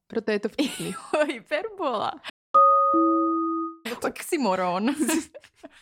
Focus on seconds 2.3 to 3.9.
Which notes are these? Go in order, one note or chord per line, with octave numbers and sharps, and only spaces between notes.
C#5 D#6
E4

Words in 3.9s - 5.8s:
Oxymoron.